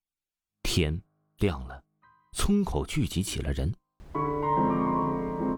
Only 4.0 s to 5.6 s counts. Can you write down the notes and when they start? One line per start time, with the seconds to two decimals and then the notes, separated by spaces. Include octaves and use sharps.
4.15 D3 B5 C#6
4.42 A#5 C6
4.56 F3 G#3 C4
4.70 D6
4.78 C#6
4.87 C6
4.94 D3 B5 C#6
5.39 F3 G#3 C4